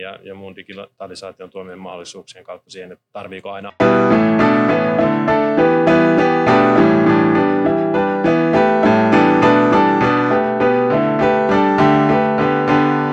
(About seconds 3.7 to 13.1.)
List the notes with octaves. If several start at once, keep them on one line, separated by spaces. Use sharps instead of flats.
B2 G3 E4 B4
A2 E3 A3
B2 A3 D4 A4
A2 E3 B3 E4
D3 A3 E4
A3 D4 A4
E3 B3 G4 B4
E3 G3 B3 E4 B4
E3 B3 G4
B2 A3 D4 G4 B4
A2 E3 G3 E4
A2 E3 G3 D4
G3 B3 D4
E3 G3 E4
G3 D4 B4
E3 B3 E4
A3 G4 B4
A2 G3 E4 A4
E3 G3 B3 D4 A4
B2 A3 D4 B4
E3 G3 D4 A4
B2 B3 D4
A3 G4 B4
B2 B3 G4 B4
D3 A3 E4
A3 G4 B4
G3 D4 A4
D3 A3 G4
A3 G4 B4
D3 B3 G4 B4
D3 B3 D4 G4 B4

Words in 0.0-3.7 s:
ja, ja muun digitalisaation tuomien mahdollisuuksien kautta siihen, että tarviiko aina